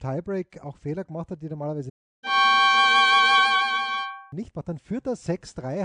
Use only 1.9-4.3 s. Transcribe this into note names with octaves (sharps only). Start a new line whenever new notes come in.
G5 C#6